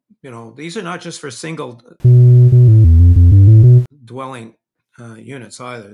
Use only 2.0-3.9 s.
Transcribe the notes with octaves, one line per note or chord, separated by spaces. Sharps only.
B2
B2
A2
E2
F2
F2
G2
A2
B2